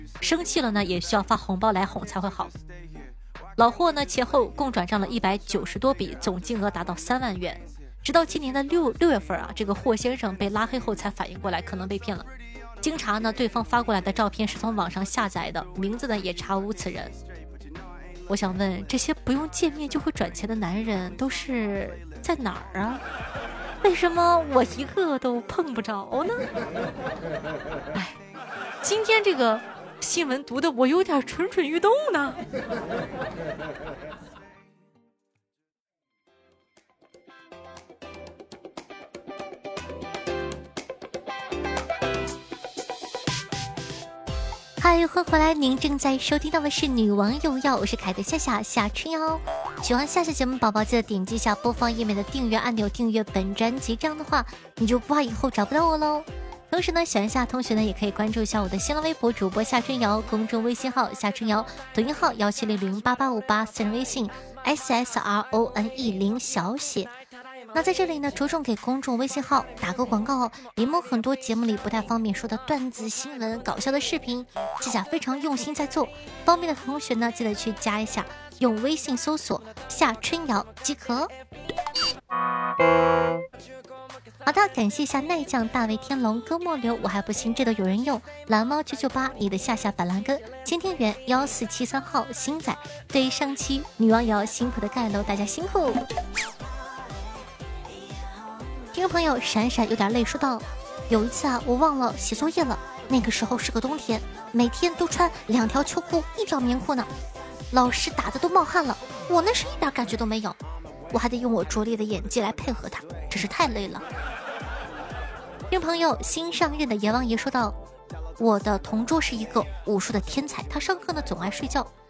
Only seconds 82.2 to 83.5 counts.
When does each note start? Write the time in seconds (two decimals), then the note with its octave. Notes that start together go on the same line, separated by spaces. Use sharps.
82.30 F3 B3 D#5 C#6
82.80 E2 E3 E4 A#4 C5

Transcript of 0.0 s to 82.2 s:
生气了呢也需要发红包来哄才会好。老霍呢前后共转账了一百九十多笔，总金额达到三万元。直到今年的六六月份啊，这个霍先生被拉黑后才反应过来可能被骗了。经查呢，对方发过来的照片是从网上下载的，名字呢也查无此人。我想问，这些不用见面就会转钱的男人都是在哪儿啊？为什么我一个都碰不着呢？哎，今天这个新闻读的我有点蠢蠢欲动呢。嗨，欢迎回来！您正在收听到的是《女王有药》，我是凯的夏夏夏春瑶。喜欢夏夏节目宝宝，记得点击一下播放页面的订阅按钮，订阅本专辑。这样的话，你就不怕以后找不到我喽。同时呢，喜欢夏同学呢，也可以关注一下我的新浪微博主播夏春瑶，公众微信号夏春瑶，抖音号幺七零零八八五八，私人微信 s s r o n e 零小写。那在这里呢，着重给公众微信号打个广告哦。联盟很多节目里不太方便说的段子、新闻、搞笑的视频，夏夏非常用心在做。方便的同学呢，记得去加一下，用微信搜索夏春瑶即可。